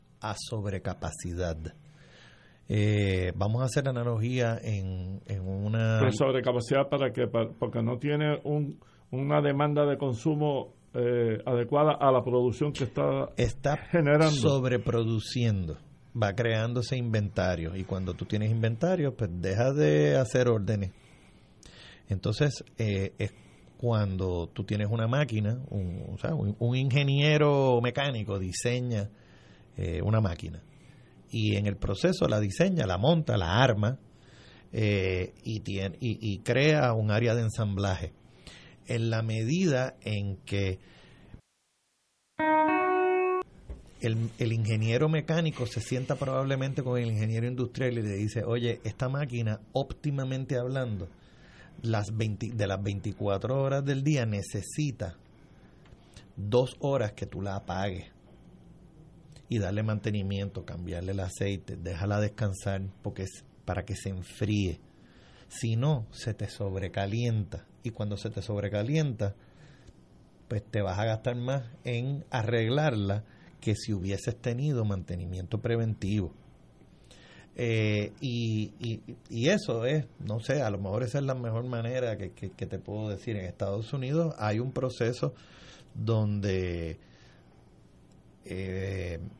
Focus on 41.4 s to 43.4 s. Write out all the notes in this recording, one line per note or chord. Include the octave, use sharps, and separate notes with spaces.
D#4
F#4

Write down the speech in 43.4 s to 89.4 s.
el, el, ingeniero mecánico se sienta probablemente con el ingeniero industrial y le dice, oye, esta máquina, óptimamente hablando, las 20, de las 24 horas del día necesita dos horas que tú la apagues y darle mantenimiento, cambiarle el aceite, déjala descansar porque es para que se enfríe. Si no, se te sobrecalienta y cuando se te sobrecalienta, pues te vas a gastar más en arreglarla que si hubieses tenido mantenimiento preventivo. Eh, y, y, eso es, no sé, a lo mejor esa es la mejor manera que, que, que, te puedo decir. En Estados Unidos hay un proceso donde eh,